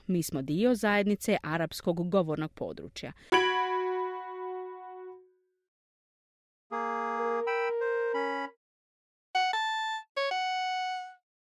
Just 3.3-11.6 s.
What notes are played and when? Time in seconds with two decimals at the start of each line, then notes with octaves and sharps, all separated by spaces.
3.32 F#4 B5 G#6 D7 F#7
6.71 A#3 G#4
7.18 A#4
7.47 G5 B5 E6
7.80 C5
8.14 C#4 B5
9.35 F#5
9.53 A5
10.17 C#5
10.31 F#5